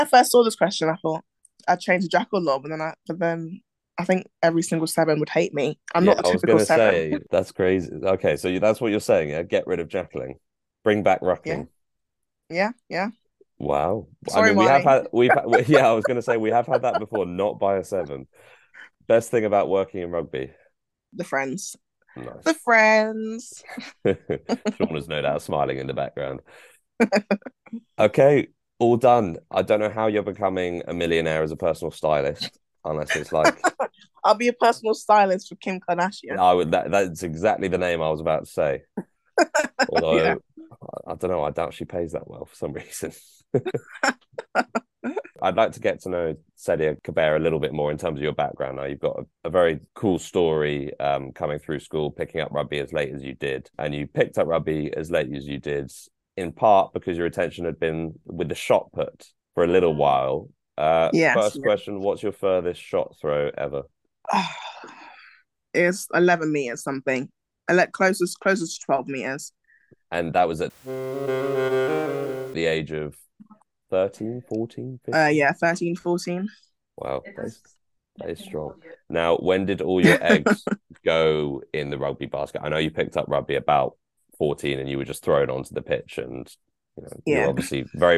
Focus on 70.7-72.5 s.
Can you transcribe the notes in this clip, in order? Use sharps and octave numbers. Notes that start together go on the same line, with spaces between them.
C3
C#3
C3
C#3
C3
C3
D#3
C#3
C3